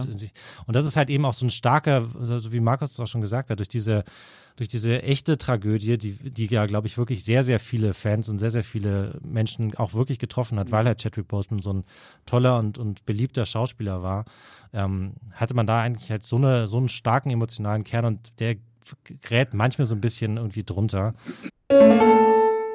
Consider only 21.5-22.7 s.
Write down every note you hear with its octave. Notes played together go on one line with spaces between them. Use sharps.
C#4
A3
A#3
A4